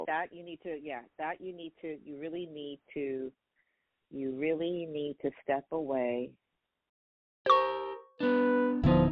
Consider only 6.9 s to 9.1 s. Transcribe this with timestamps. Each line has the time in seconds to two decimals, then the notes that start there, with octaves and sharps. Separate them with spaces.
7.46 G4 A#4 C5 C#6
8.20 B3 D4 B4
8.84 D1 D3 F3 B3 D#4 E4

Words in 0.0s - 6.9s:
That you need to. Yeah, that you need to. You really need to. You really need to step away.